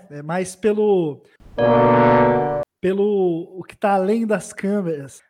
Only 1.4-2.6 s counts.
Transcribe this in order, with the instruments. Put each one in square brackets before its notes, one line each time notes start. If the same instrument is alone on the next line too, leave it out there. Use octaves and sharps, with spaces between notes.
[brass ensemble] B2 D3 [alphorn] A#3 [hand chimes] D5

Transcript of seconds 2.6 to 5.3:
pelo o que tá além das câmeras.